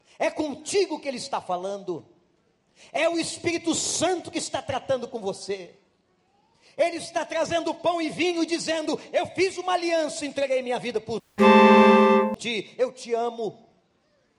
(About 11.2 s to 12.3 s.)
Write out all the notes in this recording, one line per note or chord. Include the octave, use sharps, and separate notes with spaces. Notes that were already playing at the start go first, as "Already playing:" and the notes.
G#3 A3 G4 C5 A5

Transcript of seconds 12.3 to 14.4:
ti, eu te amo.